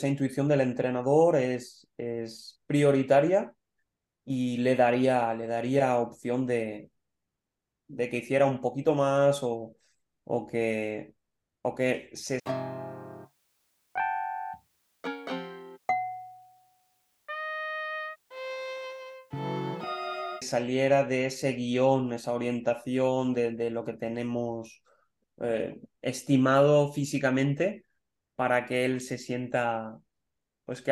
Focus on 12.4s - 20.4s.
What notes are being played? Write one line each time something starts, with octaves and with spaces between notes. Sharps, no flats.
G#2 C3 F3 E5 G#5
F#5 G5 A5
C#4 A#4 F#5
F3 C4 G4 F#5
F#5
D#5
C5
C#3 E3 F#3 A4
F#4 D#5 F5 D#6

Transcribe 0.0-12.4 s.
esa intuición del entrenador es, es prioritaria y le daría, le daría opción de, de que hiciera un poquito más o, o, que, o que se